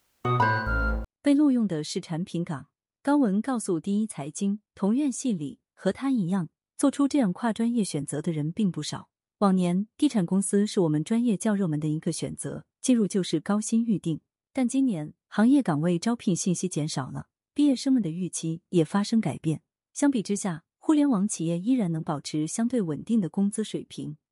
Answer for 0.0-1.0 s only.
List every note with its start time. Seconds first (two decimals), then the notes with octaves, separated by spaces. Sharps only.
0.25 B2 F#4 D#6
0.40 A2 C5 B5 F#6
0.66 A1 F6